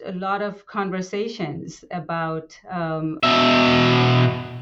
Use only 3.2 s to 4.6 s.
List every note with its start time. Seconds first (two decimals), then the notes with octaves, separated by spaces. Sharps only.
3.23 B2 E5